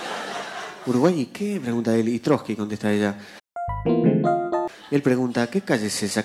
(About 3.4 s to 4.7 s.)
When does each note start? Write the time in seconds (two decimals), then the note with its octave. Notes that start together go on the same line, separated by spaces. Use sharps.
3.56 F5
3.68 G#1 B5
3.85 E3 A#3 B3 E4 F4
4.04 D3 E3 F3 G#3 A3 C4
4.24 F4 D#5 F5
4.52 F4 D#5 A5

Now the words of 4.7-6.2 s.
Él pregunta, ¿qué calle es esa?